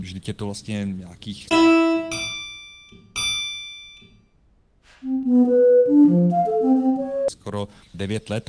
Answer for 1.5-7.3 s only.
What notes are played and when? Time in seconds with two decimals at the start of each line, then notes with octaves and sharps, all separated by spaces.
1.51 E4
2.12 D6
3.16 D6
5.03 C4
5.24 B3
5.47 B4
5.87 D4
6.07 F3
6.31 F5
6.46 A4
6.62 C4
6.77 C4
6.97 C#5